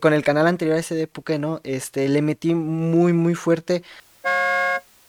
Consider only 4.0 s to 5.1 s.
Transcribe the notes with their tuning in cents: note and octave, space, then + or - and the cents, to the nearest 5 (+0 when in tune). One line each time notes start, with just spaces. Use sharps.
C#5 -30 F5 +35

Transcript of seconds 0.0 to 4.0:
con el canal anterior ese de Puqueno, este, le metí muy muy fuerte